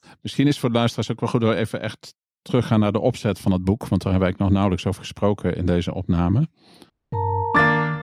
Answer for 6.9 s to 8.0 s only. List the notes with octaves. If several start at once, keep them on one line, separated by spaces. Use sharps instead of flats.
G2 A#4 A5 A#5
D#3 A#3 D4 D6 A6